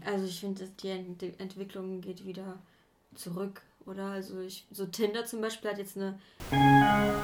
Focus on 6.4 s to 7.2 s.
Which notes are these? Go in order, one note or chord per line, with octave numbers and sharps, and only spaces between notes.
C#3 G#5
G#3 F#5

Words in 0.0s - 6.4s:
Also ich finde, die Ent Entwicklung geht wieder zurück, oder? Also ich, so Tinder zum Beispiel hat jetzt eine,